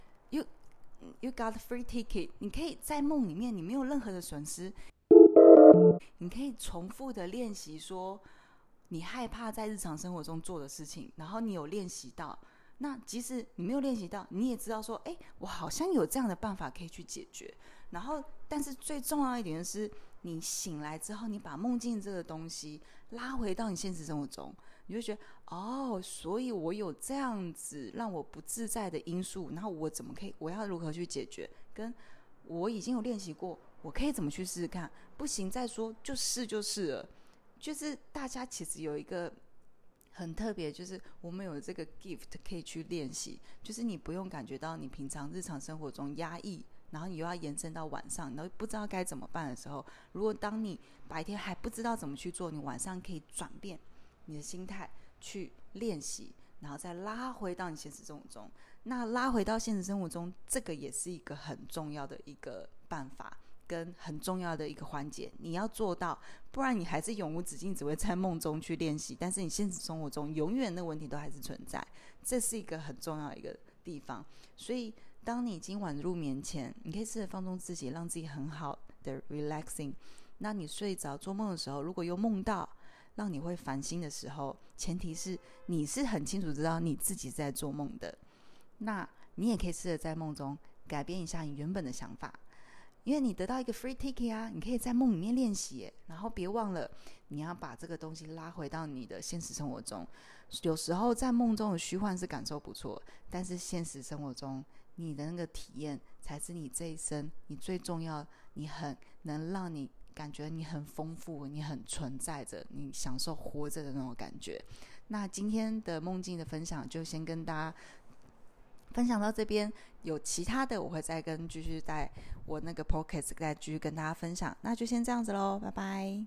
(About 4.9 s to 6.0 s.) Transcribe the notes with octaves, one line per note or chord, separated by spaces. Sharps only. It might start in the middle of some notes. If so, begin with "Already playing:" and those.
E4 F4 G#4 A4
E4 G#4 A#4 C5 D#5 E5
D#4 A4 C5 D5 D#5 F5
F3 A4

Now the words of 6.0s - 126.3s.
你可以重复的练习说你害怕在日常生活中做的事情，然后你有练习到。那即使你没有练习到，你也知道说，哎，我好像有这样的办法可以去解决。然后，但是最重要一点是，你醒来之后，你把梦境这个东西拉回到你现实生活中，你就觉得，哦，所以我有这样子让我不自在的因素，然后我怎么可以，我要如何去解决？跟我已经有练习过，我可以怎么去试试看？不行，再说就试就是了。就是大家其实有一个。很特别，就是我们有这个 gift 可以去练习，就是你不用感觉到你平常日常生活中压抑，然后你又要延伸到晚上，你都不知道该怎么办的时候，如果当你 白天还不知道怎么去做，你晚上可以转变你的心态去练习，然后再拉回到你现实生活中。那拉回到现实生活中，这个也是一个很重要的一个办法。跟很重要的一个环节，你要做到，不然你还是永无止境，只会在梦中去练习。但是你现实生活中永远的问题都还是存在，这是一个很重要的一个地方。所以，当你今晚入眠前，你可以试着放松自己，让自己很好的 relaxing。那你睡着做梦的时候，如果又梦到让你会烦心的时候，前提是你是很清楚知道你自己在做梦的。那你也可以试着在梦中改变一下你原本的想法。因为你得到一个 free ticket 啊，你可以在梦里面练习，然后别忘了 你要把这个东西拉回到你的现实生活中。有时候在梦中的虚幻是感受不错，但是现实生活中你的那个体验才是你这一生你最重要，你很能让你感觉你很丰富，你很存在着，你享受活着的那种感觉。那今天的梦境的分享就先跟大家。分享到这边，有其他的我会再跟继续在 我那个 p o c k e t 再继续跟大家分享，那就先这样子喽，拜拜。